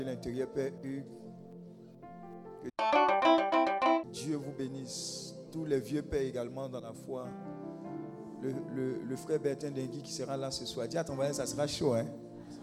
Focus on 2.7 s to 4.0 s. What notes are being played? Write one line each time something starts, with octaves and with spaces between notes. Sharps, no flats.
A3
D4 F#4
G3
C4 E4
G3
C4 E4
G3
C4 E4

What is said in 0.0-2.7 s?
l'intérieur, Père Hugues, que